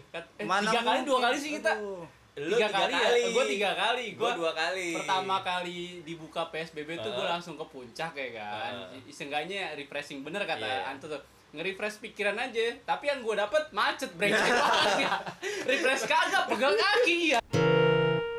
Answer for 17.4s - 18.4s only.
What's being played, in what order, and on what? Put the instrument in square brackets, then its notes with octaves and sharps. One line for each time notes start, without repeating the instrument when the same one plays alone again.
[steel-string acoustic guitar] C#3 E3 [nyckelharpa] A#4